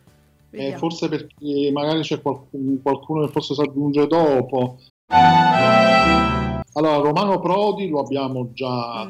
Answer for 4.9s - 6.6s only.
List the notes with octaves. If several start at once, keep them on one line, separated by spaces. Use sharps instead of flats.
F#2 E3 B3 F#5 A5
B2 F#3 A3 C4 E5 G5
D2 C3 F#3 B3 E4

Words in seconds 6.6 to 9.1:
Allora, Romano Prodi lo abbiamo già mm.